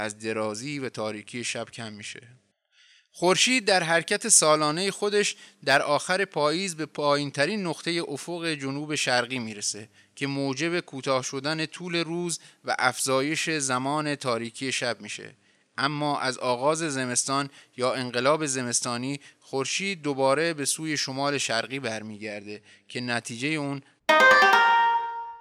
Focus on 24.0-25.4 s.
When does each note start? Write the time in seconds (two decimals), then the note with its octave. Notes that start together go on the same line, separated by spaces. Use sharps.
24.09 D#4
24.20 C5
24.31 D5
24.42 G4
24.53 A#4